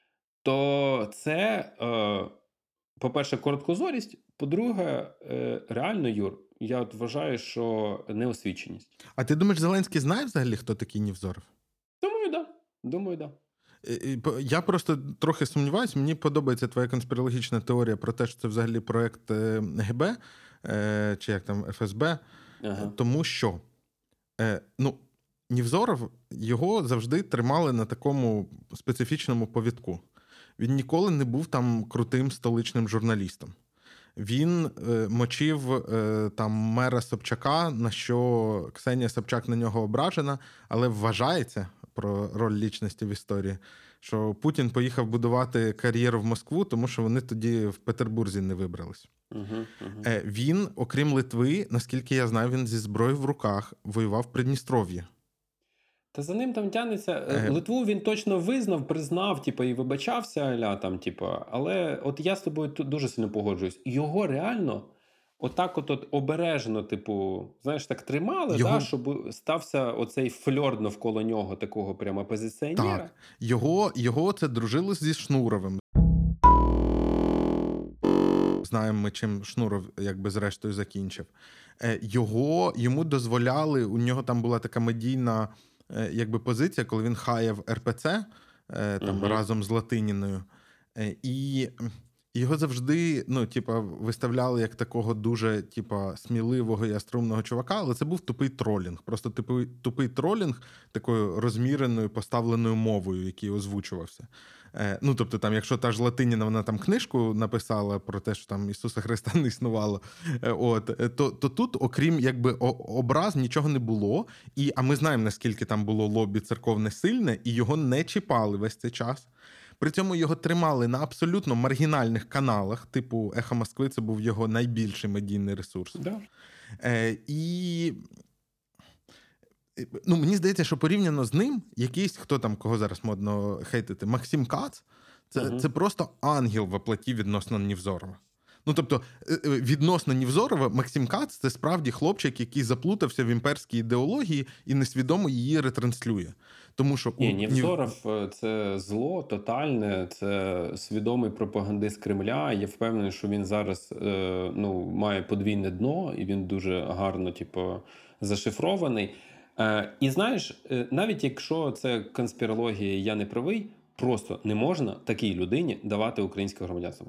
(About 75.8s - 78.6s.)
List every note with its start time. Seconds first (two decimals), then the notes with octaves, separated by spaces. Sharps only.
75.95 G1 C2 E3
76.44 E1 A#1 B5
78.03 F#1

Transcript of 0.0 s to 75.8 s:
то це, е, по-перше, короткозорість, по-друге, е, реально, Юр, я от вважаю, що неосвіченість. А ти думаєш, Зеленський знає взагалі, хто такий Нівзоров? Думаю, так. Да. Думаю, так. Да. Я просто трохи сумніваюся, мені подобається твоя конспірологічна теорія про те, що це взагалі проект е, ГБ е, чи як там ФСБ, ага. тому що е, ну, Нівзоров його завжди тримали на такому специфічному повідку. Він ніколи не був там крутим столичним журналістом. Він е, мочив е, там мера Собчака, на що Ксенія Собчак на нього ображена, але вважається про роль лічності в історії, що Путін поїхав будувати кар'єру в Москву, тому що вони тоді в Петербурзі не вибрались. Угу, угу. Е, він, окрім Литви, наскільки я знаю, він зі зброєю в руках воював в Придністров'ї. Та за ним там тянеться. Е, Литву він точно визнав, признав, типу, і вибачався, аля, там, типу, але от я з тобою тут дуже сильно погоджуюсь. Його реально отак от, от обережно, типу, знаєш, так тримали, його... да, щоб стався оцей фльор навколо нього, такого прямо опозиціонера. Так. Його його це дружило зі Шнуровим.